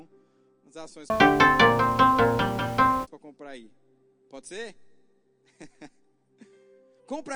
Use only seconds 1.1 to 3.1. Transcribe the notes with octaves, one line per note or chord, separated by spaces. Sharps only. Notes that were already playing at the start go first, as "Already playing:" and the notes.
Already playing: A3
D3 G4
C4 A4
A#2 D5
C4
C4
A#2
G3
G3
C4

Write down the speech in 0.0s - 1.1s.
um, umas ações